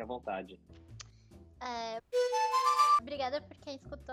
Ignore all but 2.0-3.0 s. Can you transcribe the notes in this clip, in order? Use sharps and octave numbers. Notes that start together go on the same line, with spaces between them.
B4
A5
C6
D6
D6